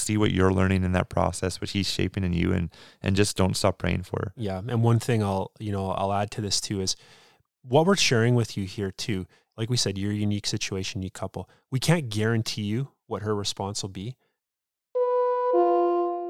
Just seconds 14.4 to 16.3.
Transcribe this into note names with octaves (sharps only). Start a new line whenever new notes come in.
B4
F4